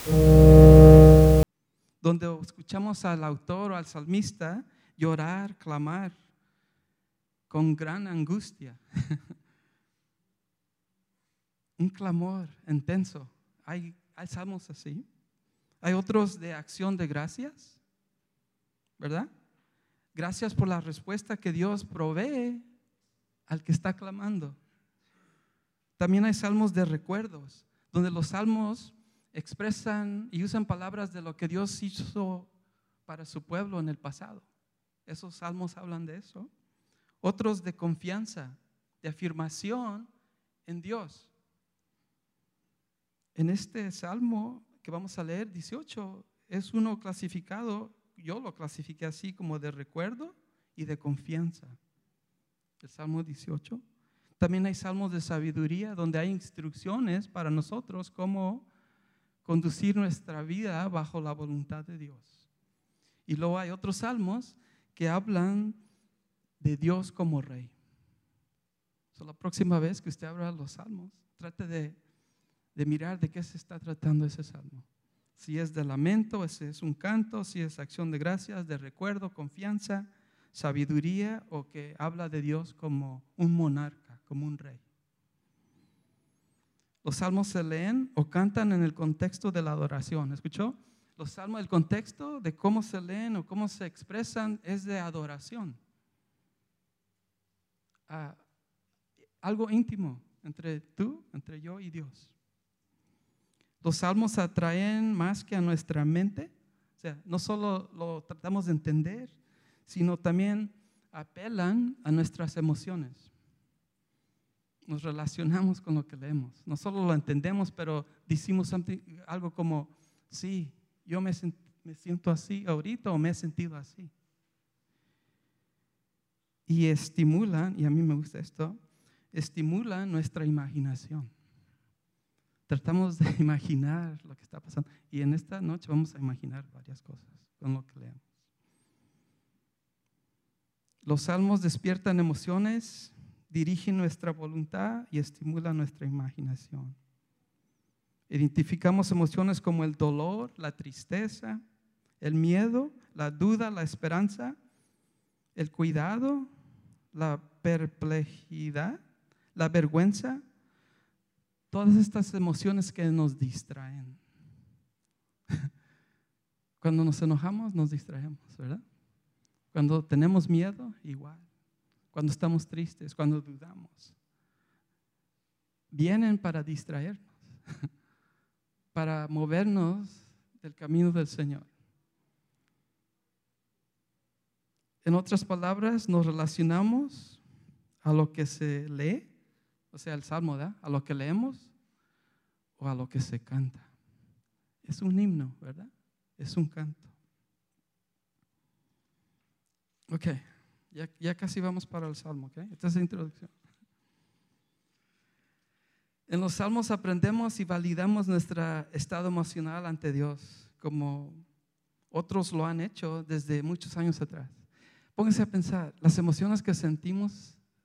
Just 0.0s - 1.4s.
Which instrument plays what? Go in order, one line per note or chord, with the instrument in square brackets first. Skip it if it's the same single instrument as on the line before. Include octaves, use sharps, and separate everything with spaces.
[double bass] C2 D#3